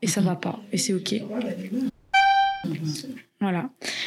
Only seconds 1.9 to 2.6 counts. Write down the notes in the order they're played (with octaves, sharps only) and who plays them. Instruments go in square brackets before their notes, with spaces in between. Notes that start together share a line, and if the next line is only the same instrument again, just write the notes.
[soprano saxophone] G5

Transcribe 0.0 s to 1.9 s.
Et ça va pas. Et c'est ok.